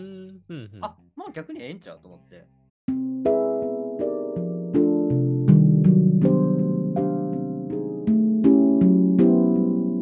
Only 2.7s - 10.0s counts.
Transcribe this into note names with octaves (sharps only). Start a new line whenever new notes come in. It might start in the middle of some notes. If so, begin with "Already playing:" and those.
C4
E4 G#4 B4 E5
B3
D#4 G4 A#4 D5
F3
A3 D4 F4 A4
C3
D#3 G3
F#3
B3 D4 G4 C5
A3
D4 G4 C5 F5
C4
D#4 G#4
A3
C#4 E4 G4
F#3
B3 E4 G4 C5
G3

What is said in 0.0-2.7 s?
うん。うんあ、まあ逆にええんちゃうと思って。